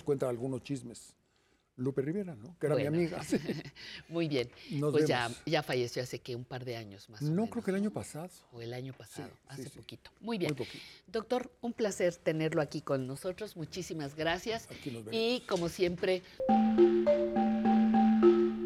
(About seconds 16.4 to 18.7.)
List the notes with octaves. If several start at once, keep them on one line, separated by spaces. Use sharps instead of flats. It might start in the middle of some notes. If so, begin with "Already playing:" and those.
Already playing: C5
A3
F4
D5
A3
A3
A3
F4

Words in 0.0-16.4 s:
cuenta algunos chismes. Lupe Rivera, ¿no? Que era Bueno. mi amiga. Sí. Muy bien. Nos pues ya, vemos. ya falleció hace que un par de años más. o No, menos, creo que el año pasado. O el año pasado, hace sí. poquito. Muy bien. Muy poquito. Doctor, un placer tenerlo aquí con nosotros. Muchísimas gracias. nos veremos. Y como siempre,